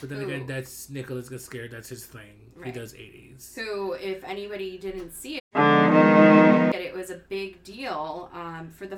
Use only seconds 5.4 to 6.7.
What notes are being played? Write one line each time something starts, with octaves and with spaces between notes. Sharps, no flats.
D3 F3 G#3 B3 D#4
D#3